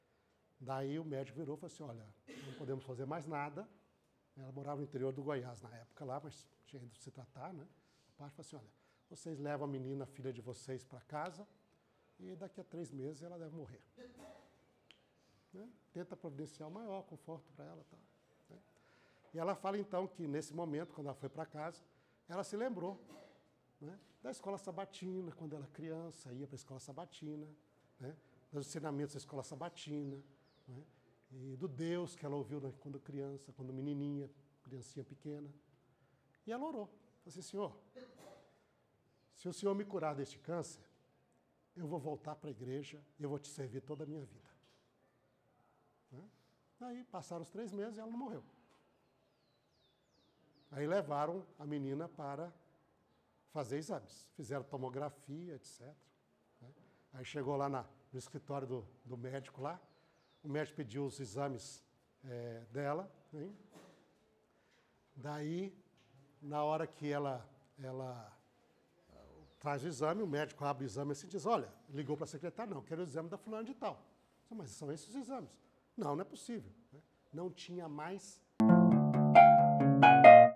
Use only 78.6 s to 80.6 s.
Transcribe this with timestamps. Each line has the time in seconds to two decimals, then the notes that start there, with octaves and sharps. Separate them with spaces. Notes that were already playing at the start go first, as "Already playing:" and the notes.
Already playing: A2
78.69 F3
78.92 D2
79.14 D2
79.35 D2 F5 G5
79.58 D2
79.80 C#3
80.02 A#2 F#5 G#5
80.24 A#2 D#5 F5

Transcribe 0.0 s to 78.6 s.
Daí o médico virou e falou assim, olha, não podemos fazer mais nada. Ela morava no interior do Goiás na época lá, mas tinha ido se tratar, né? O pai falou assim, olha, vocês levam a menina, a filha de vocês, para casa e daqui a três meses ela deve morrer. Né? Tenta providenciar o maior conforto para ela. Tá, né? E ela fala então que nesse momento, quando ela foi para casa, ela se lembrou né? da escola sabatina, quando ela criança, ia para a escola sabatina, né? dos ensinamentos da escola sabatina, né? E do Deus que ela ouviu quando criança, quando menininha, criancinha pequena. E ela orou. Falou assim, Senhor, se o Senhor me curar deste câncer, eu vou voltar para a igreja e eu vou te servir toda a minha vida. Né? Aí passaram os três meses e ela não morreu. Aí levaram a menina para fazer exames. Fizeram tomografia, etc. Né? Aí chegou lá na, no escritório do, do, médico lá, o médico pediu os exames é, dela. Hein? Daí, na hora que ela, ela traz o exame, o médico abre o exame assim e diz, olha, ligou para a secretária, não, quero o exame da fulana de tal. Mas são esses os exames. Não, não é possível. Né? Não tinha mais